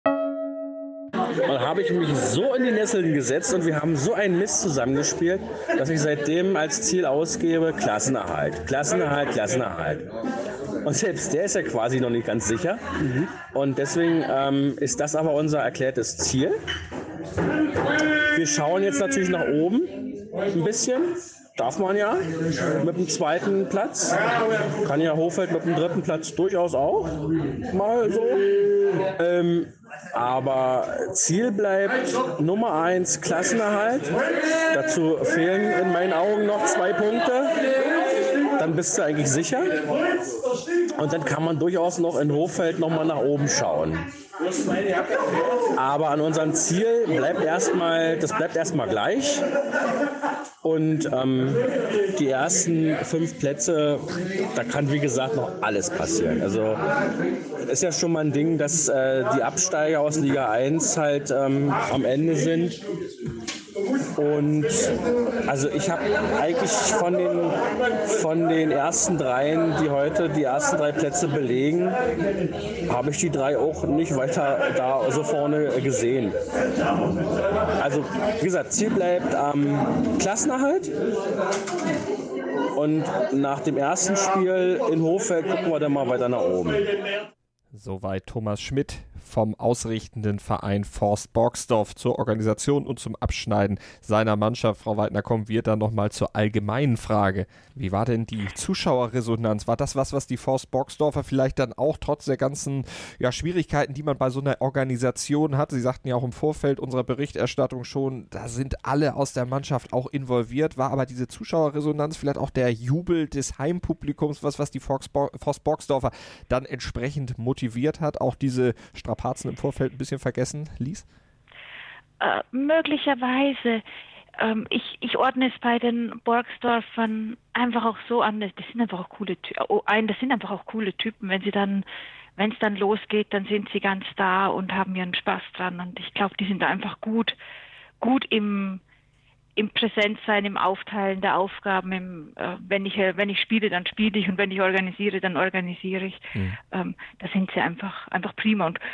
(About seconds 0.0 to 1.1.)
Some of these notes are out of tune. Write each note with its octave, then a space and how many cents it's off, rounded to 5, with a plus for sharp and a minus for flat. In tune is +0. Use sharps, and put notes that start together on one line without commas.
C#4 +15 E5 -40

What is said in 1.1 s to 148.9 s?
Und da habe ich mich so in die Nesseln gesetzt und wir haben so einen Mist zusammengespielt, dass ich seitdem als Ziel ausgebe, Klassenerhalt, Klassenerhalt, Klassenerhalt. Und selbst der ist ja quasi noch nicht ganz sicher. Und deswegen ähm, ist das aber unser erklärtes Ziel. Wir schauen jetzt natürlich nach oben ein bisschen darf man ja mit dem zweiten Platz. Kann ja Hofeld mit dem dritten Platz durchaus auch mal so. Ähm, aber Ziel bleibt Nummer eins Klassenerhalt. Dazu fehlen in meinen Augen noch zwei Punkte. Dann bist du eigentlich sicher. Und dann kann man durchaus noch in Hochfeld nochmal nach oben schauen. Aber an unserem Ziel bleibt erstmal, das bleibt erstmal gleich. Und ähm, die ersten fünf Plätze, da kann wie gesagt noch alles passieren. Also ist ja schon mal ein Ding, dass äh, die Absteiger aus Liga 1 halt ähm, am Ende sind. Und also ich habe eigentlich von den, von den ersten dreien, die heute die ersten drei Plätze belegen, habe ich die drei auch nicht weiter da so vorne gesehen. Also wie gesagt, Ziel bleibt am ähm, Klassenerhalt. Und nach dem ersten Spiel in Hochfeld gucken wir dann mal weiter nach oben. Soweit Thomas Schmidt vom ausrichtenden Verein Forst Borgsdorf zur Organisation und zum Abschneiden seiner Mannschaft. Frau Weidner, kommen wir dann nochmal zur allgemeinen Frage. Wie war denn die Zuschauerresonanz? War das was, was die Forst Borgsdorfer vielleicht dann auch trotz der ganzen ja, Schwierigkeiten, die man bei so einer Organisation hat? Sie sagten ja auch im Vorfeld unserer Berichterstattung schon, da sind alle aus der Mannschaft auch involviert. War aber diese Zuschauerresonanz vielleicht auch der Jubel des Heimpublikums, was, was die Forst Borgsdorfer dann entsprechend motiviert hat, auch diese Strapazen Strapazen im Vorfeld ein bisschen vergessen ließ? Äh, möglicherweise. Ähm, ich, ich ordne es bei den Borgsdorfern einfach auch so an, das sind einfach auch coole oh, ein, das sind einfach auch coole Typen. Wenn sie dann, wenn es dann losgeht, dann sind sie ganz da und haben ihren Spaß dran. Und ich glaube, die sind da einfach gut, gut im im Präsenzsein, im Aufteilen der Aufgaben, im, äh, wenn ich äh, wenn ich spiele, dann spiele ich und wenn ich organisiere, dann organisiere ich. Mhm. Ähm, da sind sie einfach einfach prima und